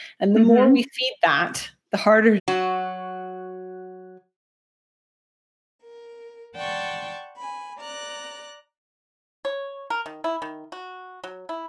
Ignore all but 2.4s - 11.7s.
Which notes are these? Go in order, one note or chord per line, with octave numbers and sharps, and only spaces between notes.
F#3 F#4
A#4
D5 F#5 G5 A5 C6 C#6
G#5 B5
D5 A#5 F#6
C#5
A#4
D#3
E4
D#3
F#4
F#3
E4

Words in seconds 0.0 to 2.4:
And the more Mhm. we feed that, the harder it